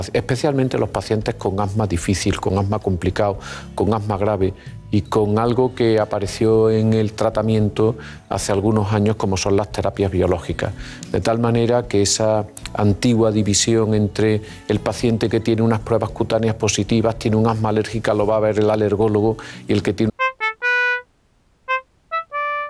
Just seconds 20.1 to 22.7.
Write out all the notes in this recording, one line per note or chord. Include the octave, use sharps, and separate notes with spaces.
C5
A4
B4
C5
E5
D5